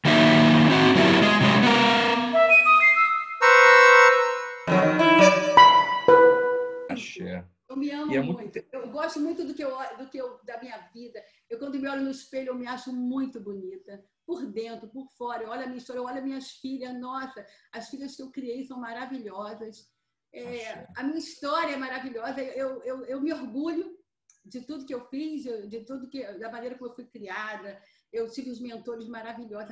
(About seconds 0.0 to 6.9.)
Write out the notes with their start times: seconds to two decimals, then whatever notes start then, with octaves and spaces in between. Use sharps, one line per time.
0.05 D#3 F#3 A#3 D#4 E5
0.70 C4 F#4
0.95 F#3 B3 E4 G4 A#4 E5
1.22 G#3
1.40 C3 F#3 G#3
1.63 B3 A#4
2.33 E5
2.50 D#7
2.66 D#6
2.82 C7
2.96 E6
3.42 B4 C5 A#5 C#6 E6
4.67 F2 D#3 F#3
4.82 D#3
4.99 E4
5.19 F#3 D5
5.57 B5
6.08 B4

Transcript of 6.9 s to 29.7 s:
Axé. Eu me amo é muito. muito. Eu gosto muito do que eu, do que eu, da minha vida. Eu, quando me olho no espelho, eu me acho muito bonita. Por dentro, por fora. Eu olho a minha história, eu olho minhas filhas. Nossa, as filhas que eu criei são maravilhosas. É, a minha história é maravilhosa. Eu, eu, eu me orgulho de tudo que eu fiz, de tudo que, da maneira como eu fui criada. Eu tive os mentores maravilhosos.